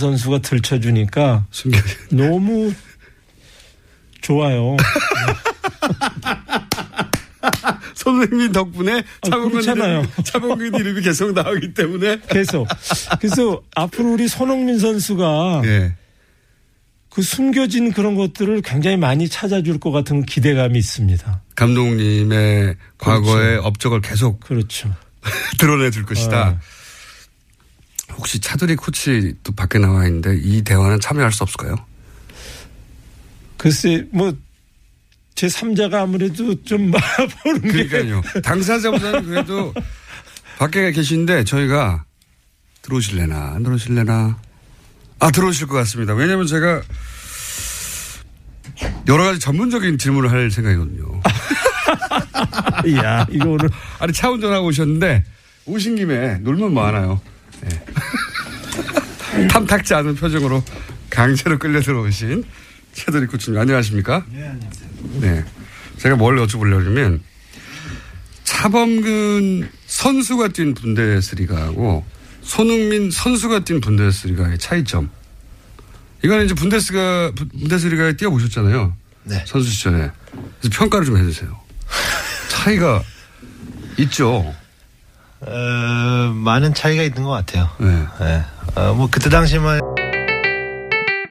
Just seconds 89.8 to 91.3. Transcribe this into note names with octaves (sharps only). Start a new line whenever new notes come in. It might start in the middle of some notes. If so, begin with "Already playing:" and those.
Already playing: C2 B2
F#4
G4
A4
G4
A4
G4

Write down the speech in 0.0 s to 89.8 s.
선수가 들춰주니까 너무 좋아요. 손흥민 덕분에 차범근 그렇잖아요. 이름이, 차범근 이름이 계속 나오기 때문에 계속. 그래서 앞으로 우리 손흥민 선수가 예. 그 숨겨진 그런 것들을 굉장히 많이 찾아줄 것 같은 기대감이 있습니다. 감독님의 과거의 업적을 계속 그렇죠. 드러내 줄 것이다. 어. 혹시 차두리 코치 또 밖에 나와 있는데 이 대화는 참여할 수 없을까요? 글쎄, 뭐, 제 3자가 아무래도 좀 보는 게. 그러니까요. 당사자보다는 그래도 밖에 계신데 저희가 들어오실래나 안 들어오실래나 아 들어오실 것 같습니다. 왜냐하면 제가 여러 가지 전문적인 질문을 할 생각이거든요. 야 이거 오늘 아니 차 운전하고 오셨는데 오신 김에 놀면 뭐하나요? 네. 탐탁지 않은 표정으로 강제로 끌려 들어오신 최도리 코치님 안녕하십니까? 네, 안녕하세요. 네. 제가 뭘 여쭤보려면 차범근 선수가 뛴 분데스리가하고 손흥민 선수가 뛴 분데스리가의 차이점. 이거는 이제 분데스가 분데스리가에 뛰어보셨잖아요. 네. 선수 시절에. 그래서 평가를 좀 해주세요. 차이가 있죠. 어, 많은 차이가 있는 것 같아요. 네. 어, 뭐 그때 당시만